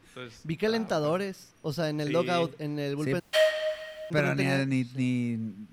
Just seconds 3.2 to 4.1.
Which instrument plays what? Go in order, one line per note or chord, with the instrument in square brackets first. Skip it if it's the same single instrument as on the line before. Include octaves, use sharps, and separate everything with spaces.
[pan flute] D#5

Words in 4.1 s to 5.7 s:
pero también ni, tenía- ni, ni,